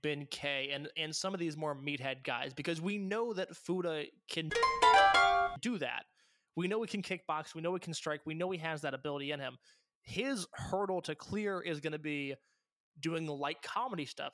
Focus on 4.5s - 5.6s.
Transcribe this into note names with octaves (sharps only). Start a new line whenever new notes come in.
G#4 A#4
C6
A4 F5 B5
E4 D5 G5
G4 F5 C#6 F6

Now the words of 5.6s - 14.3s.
do that. We know he can kickbox. We know he can strike. We know he has that ability in him his hurdle to clear is going to be doing light comedy stuff.